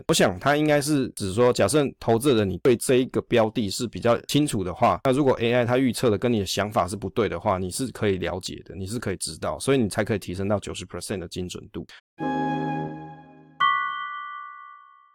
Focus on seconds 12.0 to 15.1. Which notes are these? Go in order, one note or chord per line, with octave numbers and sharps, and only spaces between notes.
D#2 D#3 C4 G4 G#5
C#6 D6 F#6 B6 G7